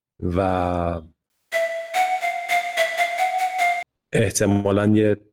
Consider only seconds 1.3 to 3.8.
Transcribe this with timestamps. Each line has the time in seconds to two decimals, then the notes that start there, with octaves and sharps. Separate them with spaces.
1.53 E5
1.95 F#5
2.21 F5
2.49 F5
2.77 E5
2.98 F5
3.18 F#5
3.39 F#5
3.59 F5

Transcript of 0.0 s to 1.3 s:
و